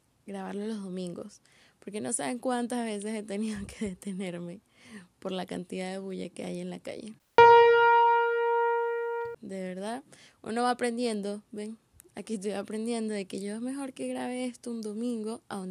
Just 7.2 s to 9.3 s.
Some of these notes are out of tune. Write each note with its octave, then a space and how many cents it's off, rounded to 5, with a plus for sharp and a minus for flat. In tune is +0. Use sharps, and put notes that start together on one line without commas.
A#4 +10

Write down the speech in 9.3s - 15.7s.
De verdad, uno va aprendiendo, ven, aquí estoy aprendiendo de que yo es mejor que grabe esto un domingo a un